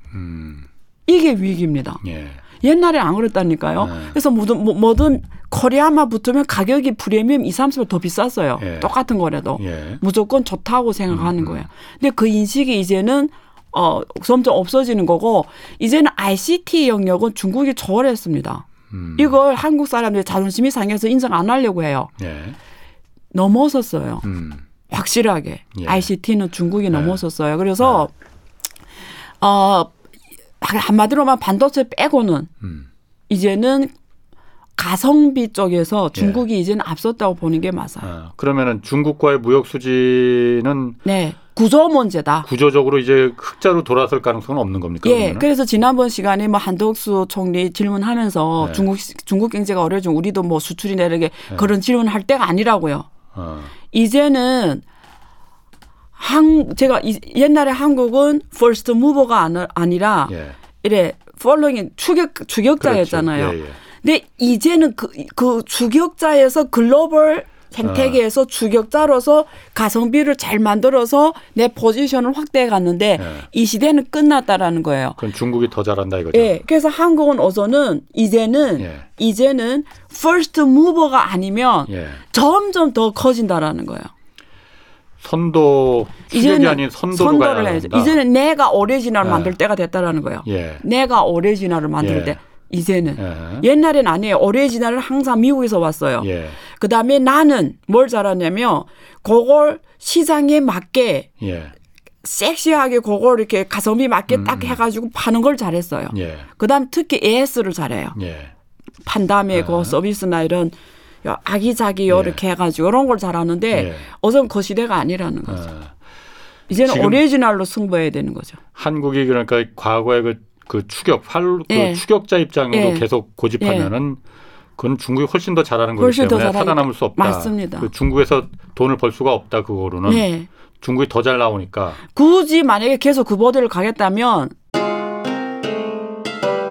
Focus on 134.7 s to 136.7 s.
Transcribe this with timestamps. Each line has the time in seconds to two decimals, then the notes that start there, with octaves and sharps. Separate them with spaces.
134.74 G#3 F4 F#4
135.25 C4 A#4
135.63 G#3 A3
136.25 E5 F5
136.43 G3 B4